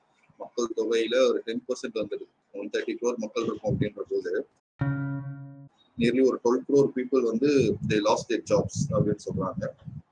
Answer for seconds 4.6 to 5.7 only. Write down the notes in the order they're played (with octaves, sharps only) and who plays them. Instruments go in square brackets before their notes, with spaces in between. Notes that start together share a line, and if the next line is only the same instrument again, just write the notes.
[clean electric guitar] C#3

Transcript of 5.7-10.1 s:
நியர்லி ஒரு டுவெல் க்ரோர் பீப்புள் வந்து தே லாஸ்ட் தேர் ஜாப்ஸ் அப்படின்னு சொல்றாங்க.